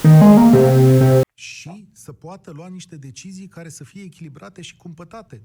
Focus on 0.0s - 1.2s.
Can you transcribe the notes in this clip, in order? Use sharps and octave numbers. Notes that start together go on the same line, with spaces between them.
D#3
G#3
A#3
C3
C3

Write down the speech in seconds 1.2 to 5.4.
și să poată lua niște decizii care să fie echilibrate și cumpătate.